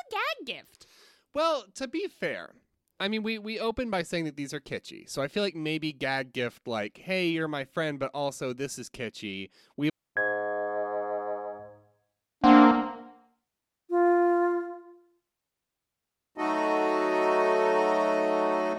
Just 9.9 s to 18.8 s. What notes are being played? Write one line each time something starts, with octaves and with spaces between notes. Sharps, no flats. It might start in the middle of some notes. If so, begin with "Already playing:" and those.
G#2 G#6
A#3 C4 D4 F#5
F4
F#3 A3 D#4 F#4 A4 D#5